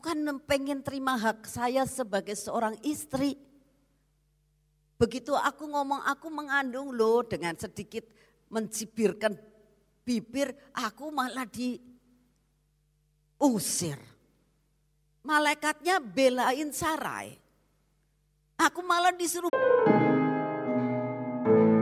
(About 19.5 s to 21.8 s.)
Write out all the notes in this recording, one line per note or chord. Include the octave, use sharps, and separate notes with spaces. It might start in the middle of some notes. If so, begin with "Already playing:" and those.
C5
B4
A#4
A4
C3 D#3 G#4
B2
A2 E3 A4